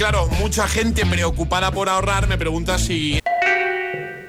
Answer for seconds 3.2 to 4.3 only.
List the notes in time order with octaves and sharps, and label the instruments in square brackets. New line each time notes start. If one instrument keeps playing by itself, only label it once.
[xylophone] F5
[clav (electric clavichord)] F#4 G4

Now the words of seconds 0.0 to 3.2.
claro, mucha gente preocupada por ahorrar me pregunta si